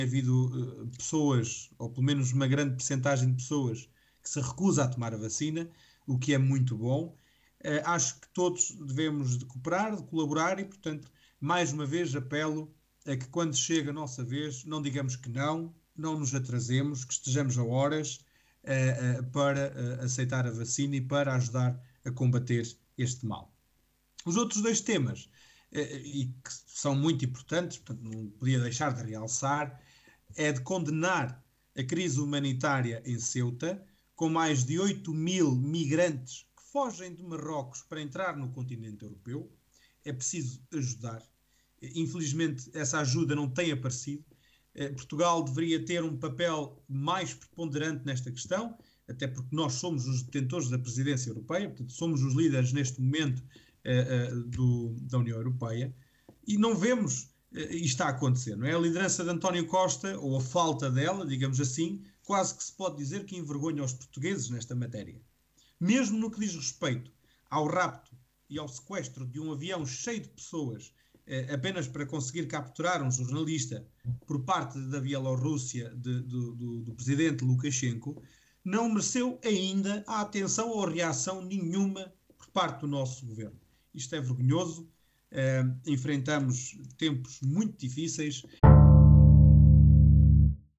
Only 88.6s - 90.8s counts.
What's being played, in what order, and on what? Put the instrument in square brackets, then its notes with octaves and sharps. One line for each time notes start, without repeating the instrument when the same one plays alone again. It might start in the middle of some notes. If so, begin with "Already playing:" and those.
[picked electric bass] D2 G#2 D3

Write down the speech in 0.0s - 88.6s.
havido uh, pessoas, ou pelo menos uma grande percentagem de pessoas, que se recusa a tomar a vacina, o que é muito bom. Uh, acho que todos devemos de cooperar, de colaborar e, portanto, mais uma vez apelo a que quando chega a nossa vez, não digamos que não, não nos atrasemos, que estejamos a horas uh, para aceitar a vacina e para ajudar a combater este mal. Os outros dois temas, eh, e que são muito importantes, portanto, não podia deixar de realçar, é de condenar a crise humanitária em Ceuta, com mais de 8 mil migrantes que fogem de Marrocos para entrar no continente europeu. É preciso ajudar. Infelizmente, essa ajuda não tem aparecido. Portugal deveria ter um papel mais preponderante nesta questão, até porque nós somos os detentores da presidência europeia, portanto, somos os líderes neste momento uh, do, da União Europeia e não vemos uh, isto está a acontecer, não é? A liderança de António Costa, ou a falta dela, digamos assim, quase que se pode dizer que envergonha os portugueses nesta matéria. Mesmo no que diz respeito ao rapto e ao sequestro de um avião cheio de pessoas apenas para conseguir capturar um jornalista por parte da Bielorrússia do, do, do, presidente Lukashenko, não mereceu ainda a atenção ou a reação nenhuma por parte do nosso governo. Isto é vergonhoso. Uh, enfrentamos tempos muito difíceis.